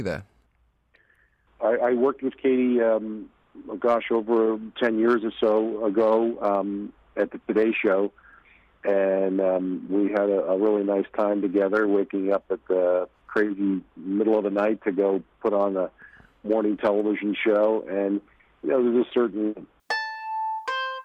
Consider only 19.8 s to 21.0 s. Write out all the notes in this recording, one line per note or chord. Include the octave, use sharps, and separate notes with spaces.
A5
C5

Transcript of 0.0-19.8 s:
there. I, I worked with Katie, um, gosh, over 10 years or so ago um, at the Today Show. And um, we had a, a really nice time together, waking up at the crazy middle of the night to go put on a morning television show. And you know, there's a certain,